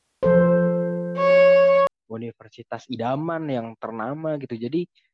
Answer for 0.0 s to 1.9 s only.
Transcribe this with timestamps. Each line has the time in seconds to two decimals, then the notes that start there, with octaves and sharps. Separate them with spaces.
0.23 F3 A4 C5
1.17 C#5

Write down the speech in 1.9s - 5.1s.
universitas idaman yang ternama gitu. Jadi